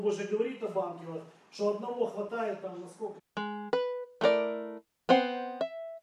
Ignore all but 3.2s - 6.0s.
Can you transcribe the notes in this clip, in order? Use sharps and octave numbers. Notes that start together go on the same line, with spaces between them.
G#3
B4
A3 E4 A#4 D5
B3 C4 C5 F#5
E5